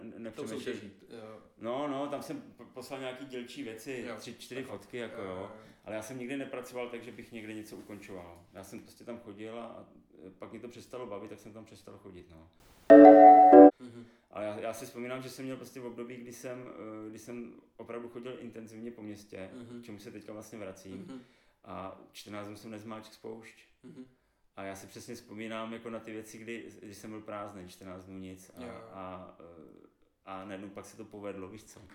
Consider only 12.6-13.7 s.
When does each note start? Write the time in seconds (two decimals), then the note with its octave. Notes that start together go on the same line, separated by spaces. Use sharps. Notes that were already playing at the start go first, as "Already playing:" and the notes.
12.90 D4 A4 C#5 E5
13.05 F#5
13.52 D4 F#4 B4 D5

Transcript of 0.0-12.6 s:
nepřemýšlel. No, no, tam jsem poslal nějaký dělčí věci, jo. tři, čtyři Aha. fotky, jako jo, jo. Ale já jsem nikdy nepracoval tak, že bych někde něco ukončoval. Já jsem prostě tam chodil a pak mě to přestalo bavit, tak jsem tam přestal chodit, no.